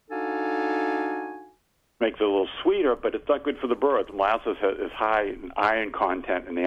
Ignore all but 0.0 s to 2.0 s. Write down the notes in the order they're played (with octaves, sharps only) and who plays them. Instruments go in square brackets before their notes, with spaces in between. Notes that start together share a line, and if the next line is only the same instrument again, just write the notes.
[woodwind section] D4 D#4 F#4 A4 F5 G#5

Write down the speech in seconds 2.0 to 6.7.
makes it a little sweeter, but it's not good for the birds. Molasses has, is high in iron content, and the